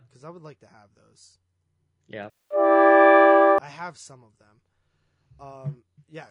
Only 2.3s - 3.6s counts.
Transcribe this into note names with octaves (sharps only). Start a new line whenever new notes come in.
E4 G4 D5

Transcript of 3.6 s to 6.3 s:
I have some of them. Um, yeah.